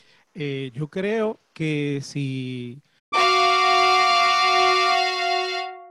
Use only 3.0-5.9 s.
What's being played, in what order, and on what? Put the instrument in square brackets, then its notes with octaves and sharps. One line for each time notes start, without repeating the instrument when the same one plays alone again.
[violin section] F#4 F5 [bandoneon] D6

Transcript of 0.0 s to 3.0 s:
Eh, yo creo que si